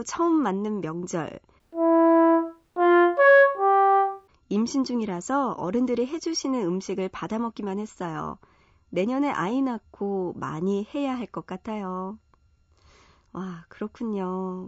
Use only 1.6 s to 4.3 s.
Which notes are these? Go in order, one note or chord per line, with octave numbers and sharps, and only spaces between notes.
E4
F4
C#5
G4